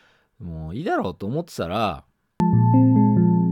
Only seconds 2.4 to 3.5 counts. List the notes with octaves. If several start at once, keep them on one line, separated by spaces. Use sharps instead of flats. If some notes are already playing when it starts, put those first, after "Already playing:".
Already playing: F3 G#3 A5
A#2
C4
G#3
F3